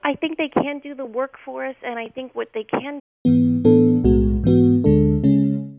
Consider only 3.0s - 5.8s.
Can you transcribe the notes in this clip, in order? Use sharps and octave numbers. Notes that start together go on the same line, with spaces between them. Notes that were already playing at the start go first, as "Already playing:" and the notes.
G#2 E3 B3
A2 E3 B3 D4 A4
B1 A2 G#3 B3 F#4
G#2 E3 B3 F#4
D2 D3 G#3 D4 A4
C#3 G#3 C#4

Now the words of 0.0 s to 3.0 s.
I think they can do the work for us, and I think what they can